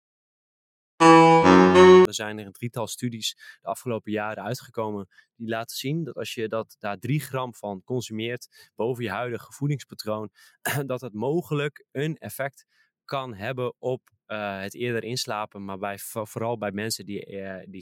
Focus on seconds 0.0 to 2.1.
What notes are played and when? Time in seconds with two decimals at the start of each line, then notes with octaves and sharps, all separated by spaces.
1.01 E3
1.43 F#2
1.74 F#3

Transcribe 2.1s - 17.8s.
Er zijn er een drietal studies de afgelopen jaren uitgekomen die laten zien dat als je dat, daar 3 gram van consumeert boven je huidige voedingspatroon, dat het mogelijk een effect kan hebben op uh, het eerder inslapen, maar bij, vooral bij mensen die, uh, die